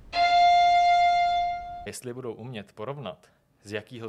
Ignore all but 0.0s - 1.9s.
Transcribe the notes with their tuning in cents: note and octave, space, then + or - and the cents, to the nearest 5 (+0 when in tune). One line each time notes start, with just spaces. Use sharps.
F5 +10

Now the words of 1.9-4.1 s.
jestli budou umět porovnat, z jakého